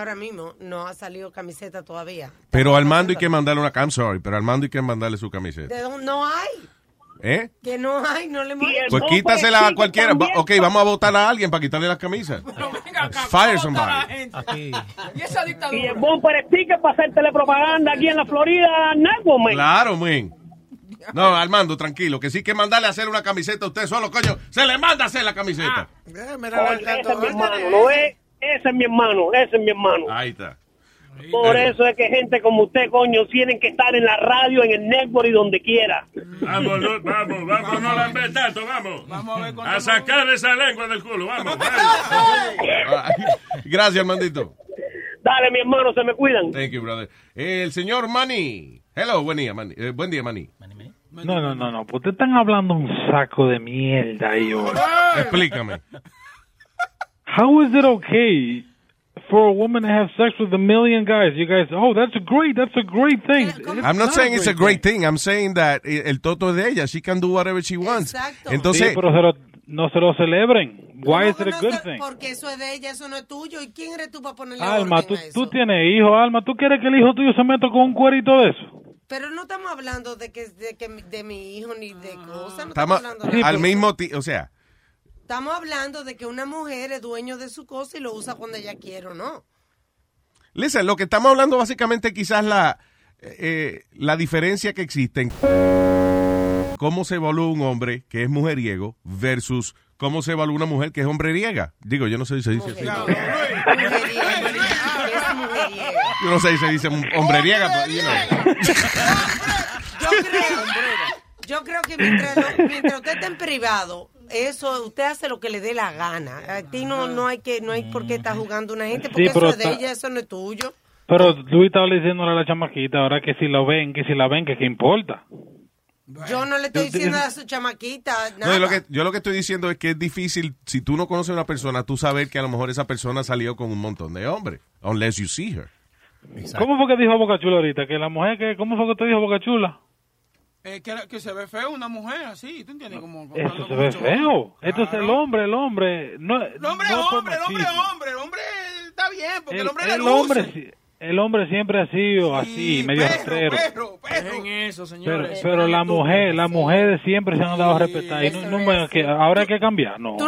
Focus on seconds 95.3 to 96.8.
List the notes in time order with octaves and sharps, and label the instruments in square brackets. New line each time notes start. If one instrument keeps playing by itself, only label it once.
[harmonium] F#2 [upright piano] C#4